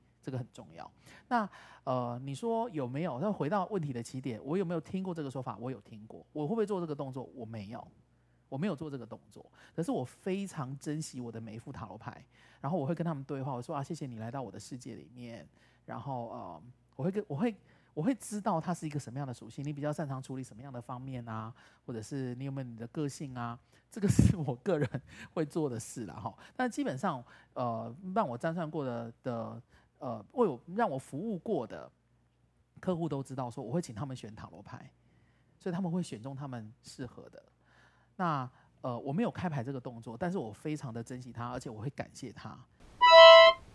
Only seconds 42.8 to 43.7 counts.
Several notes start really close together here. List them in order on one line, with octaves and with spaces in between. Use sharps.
B5 E6 E5 C6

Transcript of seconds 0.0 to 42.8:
这个很重要。那呃，你说有没有？那回到问题的起点，我有没有听过这个说法？我有听过。我会不会做这个动作？我没有。我没有做这个动作，可是我非常珍惜我的每一副塔罗牌，然后我会跟他们对话，我说啊，谢谢你来到我的世界里面，然后呃，我会跟我会我会知道它是一个什么样的属性，你比较擅长处理什么样的方面啊，或者是你有没有你的个性啊，这个是我个人会做的事了哈。但基本上呃，让我占算过的的呃，为我让我服务过的客户都知道说，我会请他们选塔罗牌，所以他们会选中他们适合的。那呃，我没有开牌这个动作，但是我非常的珍惜它，而且我会感谢它。